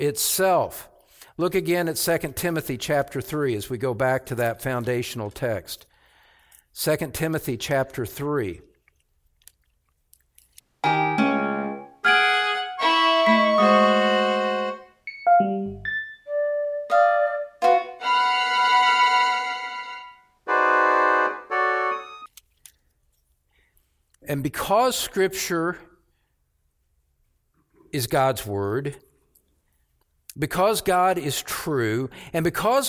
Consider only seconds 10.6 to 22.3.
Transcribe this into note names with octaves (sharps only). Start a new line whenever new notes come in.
D#3 G4 G5 G#5
C#2 A3 C#4
G#4 F#5 F6 G#6 D7
E4 E5 C#6
A3 E4 D#5 B6
G#3 F#4 G#4 B4 C5 D#6
C#7
F5
G3
G1
A6
D5
D5 D#5 F5
F4 F#4 B4
F#5 B5 F6 C7 C#7
D#4 F#4 G#4 B4 C5 D5
F#4 A4 C#5 D5
D#6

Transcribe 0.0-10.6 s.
itself. Look again at 2 Timothy chapter 3 as we go back to that foundational text. 2 Timothy chapter 3.